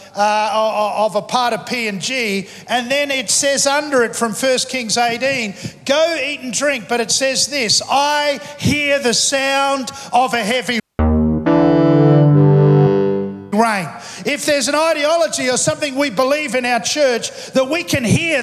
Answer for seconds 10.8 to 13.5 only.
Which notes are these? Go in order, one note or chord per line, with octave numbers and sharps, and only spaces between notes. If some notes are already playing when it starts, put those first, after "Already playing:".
D#2
D3 E3
G2